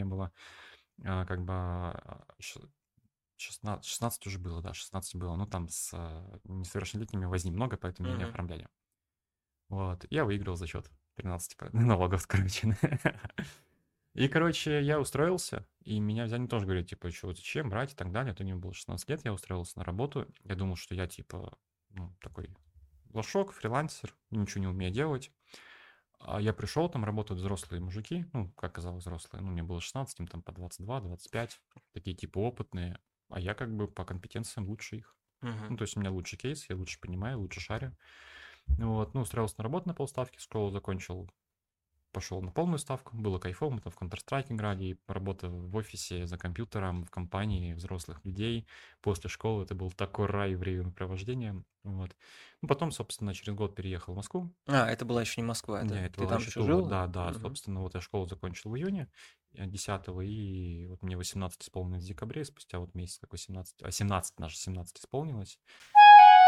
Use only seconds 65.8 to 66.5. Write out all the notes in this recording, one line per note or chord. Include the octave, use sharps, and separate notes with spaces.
G#5
F#5